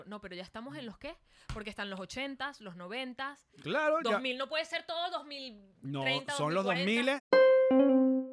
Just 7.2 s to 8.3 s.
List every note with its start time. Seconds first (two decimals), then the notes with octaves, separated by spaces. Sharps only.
7.33 C5
7.71 C4
7.79 C#4
7.89 C4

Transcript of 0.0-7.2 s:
No, pero ya estamos en los qué? Porque están los 80s, los 90s. Claro, ya. 2000 no puede ser todo 2030, No, son los 2040.